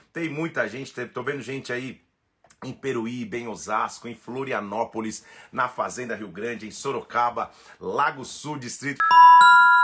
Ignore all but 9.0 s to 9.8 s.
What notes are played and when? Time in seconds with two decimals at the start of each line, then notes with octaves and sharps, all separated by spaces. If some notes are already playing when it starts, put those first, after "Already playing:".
Already playing: E6 G#6
9.11 B5
9.41 F6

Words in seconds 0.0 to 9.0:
Tem muita gente, tô vendo gente aí em Peruí, em Osasco, em Florianópolis, na Fazenda Rio Grande, em Sorocaba, Lago Sul, Distrito